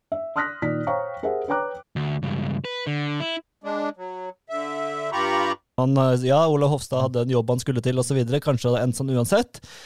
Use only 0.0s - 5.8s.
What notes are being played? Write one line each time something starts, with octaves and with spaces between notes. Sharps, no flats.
E5
C6 D#6 F6 F#6 A#6 B6
A#2 D#3 D5 B6
C5 C#5 F5 G5 A#5 C#6
G4 G#4 A#4 C5 E5 F#5
B4 C#5 G5 A#5 D6 F#6
D2
C#2 G2
B4
D3
E4
G#3 D4
F#3
D3 E5
G2 F4 G4 A#5 B5 C#6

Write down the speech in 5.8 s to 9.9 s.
Han, eh, Ja, Olav Hofstad hadde en jobb han skulle til osv. Kanskje hadde endt sånn uansett.